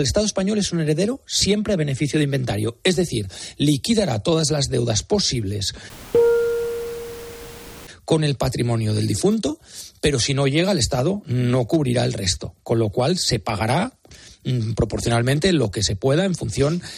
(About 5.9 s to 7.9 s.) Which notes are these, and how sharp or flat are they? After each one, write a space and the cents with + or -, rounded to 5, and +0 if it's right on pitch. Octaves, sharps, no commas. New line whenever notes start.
A#4 +10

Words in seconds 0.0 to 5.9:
el Estado español es un heredero siempre a beneficio de inventario. Es decir, liquidará todas las deudas posibles